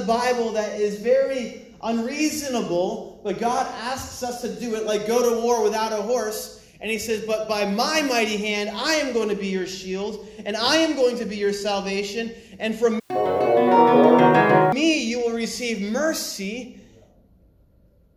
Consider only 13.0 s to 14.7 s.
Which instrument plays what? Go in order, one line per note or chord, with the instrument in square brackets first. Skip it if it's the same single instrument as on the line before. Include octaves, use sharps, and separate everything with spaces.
[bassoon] G#2 [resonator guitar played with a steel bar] F#4
[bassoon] F#2 [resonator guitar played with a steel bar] F#3
[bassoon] G#2
[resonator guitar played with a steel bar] F#4
[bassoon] A#2
[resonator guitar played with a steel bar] B3
[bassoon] F#3 [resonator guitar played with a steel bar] A#4
[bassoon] E3
[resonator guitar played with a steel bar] B3
[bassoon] C#3
[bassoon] D#3 [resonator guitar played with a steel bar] A#4
[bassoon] E3
[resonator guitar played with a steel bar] D#3 [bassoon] F#3
[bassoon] E3 [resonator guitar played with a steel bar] G#3
[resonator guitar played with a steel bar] D#3 [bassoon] F#3